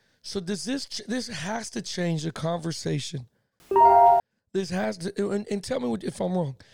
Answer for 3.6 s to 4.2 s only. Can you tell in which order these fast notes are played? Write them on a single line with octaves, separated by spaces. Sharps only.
G4 A#5 E5 F5 G5